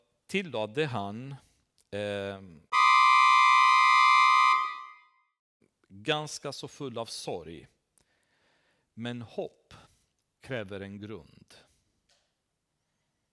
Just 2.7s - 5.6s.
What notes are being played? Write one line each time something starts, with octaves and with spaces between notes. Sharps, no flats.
B5 C6 D6 D#6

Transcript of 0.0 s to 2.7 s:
tillade han, eh,